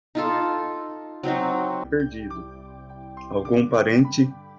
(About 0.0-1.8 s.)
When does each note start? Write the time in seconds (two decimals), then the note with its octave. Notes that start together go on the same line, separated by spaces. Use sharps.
0.15 D#4 F4 A4
1.23 F#3 C4 D#4 F#4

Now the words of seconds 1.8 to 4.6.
perdido algum parente